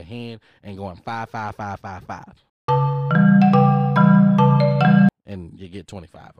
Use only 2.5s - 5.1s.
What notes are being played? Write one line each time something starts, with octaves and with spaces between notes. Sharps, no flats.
C#3 A5
E3 G3
F#5
C#3 G5
E3 G3 B5
C#3 A5
D5
E3 G3 F#5